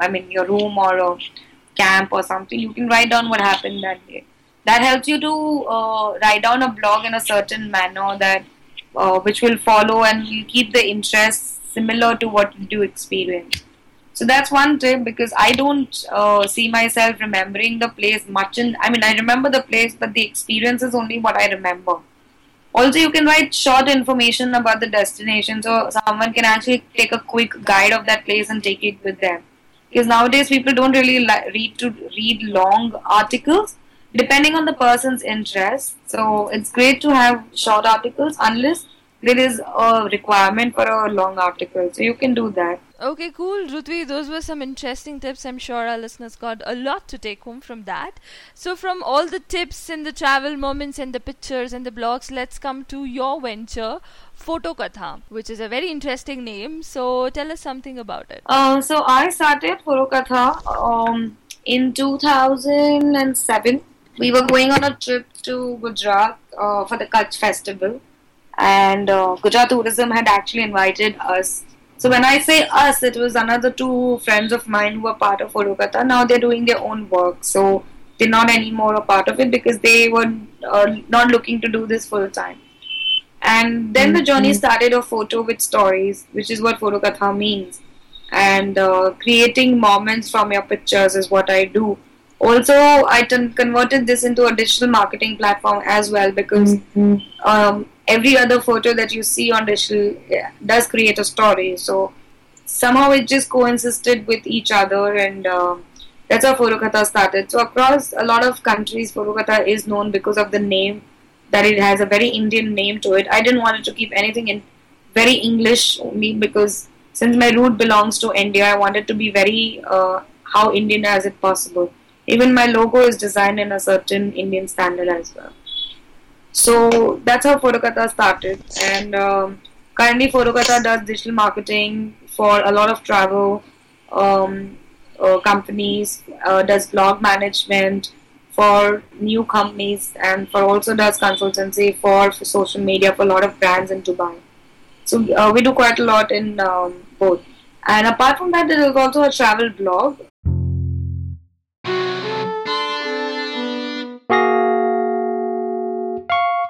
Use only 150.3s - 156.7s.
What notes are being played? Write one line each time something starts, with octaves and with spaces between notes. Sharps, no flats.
F2 C3 F3
C3 F#3 F#4
A4
D4 A4 C6
C4 A4
B3
A#3 F#4 G#4 F5 A#6
F5 C#6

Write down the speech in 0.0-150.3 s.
I mean your room or a camp or something, you can write down what happened that day. That helps you to uh, write down a blog in a certain manner that uh, which will follow and keep the interest similar to what you do experience. So that's one tip because I don't uh, see myself remembering the place much. In I mean, I remember the place, but the experience is only what I remember. Also, you can write short information about the destination, so someone can actually take a quick guide of that place and take it with them. Because nowadays people don't really li- read to read long articles, depending on the person's interest. So it's great to have short articles unless there is a requirement for a long article. So you can do that. Okay, cool, Rutvi. Those were some interesting tips. I'm sure our listeners got a lot to take home from that. So, from all the tips and the travel moments and the pictures and the blogs, let's come to your venture, Photokatha, which is a very interesting name. So, tell us something about it. Uh, so I started Photokatha um, in 2007. We were going on a trip to Gujarat uh, for the Kutch festival, and uh, Gujarat Tourism had actually invited us. So when I say us, it was another two friends of mine who were part of Photokatha. Now they're doing their own work, so they're not anymore a part of it because they were uh, not looking to do this full time. And then the journey started of photo with stories, which is what Photokatha means. And uh, creating moments from your pictures is what I do. Also, I ton- converted this into a digital marketing platform as well because um, every other photo that you see on digital does create a story. So somehow it just coincided with each other, and uh, that's how Photokatha started. So across a lot of countries, Photokatha is known because of the name that it has a very Indian name to it. I didn't want it to keep anything in very English only because since my root belongs to India, I wanted to be very uh, how Indian as it possible. Even my logo is designed in a certain Indian standard as well. So that's how Photokatha started, and um, currently Photokatha does digital marketing for a lot of travel um, uh, companies, uh, does blog management for new companies, and for also does consultancy for, for social media for a lot of brands in Dubai. So uh, we do quite a lot in um, both. And apart from that, there is also a travel blog.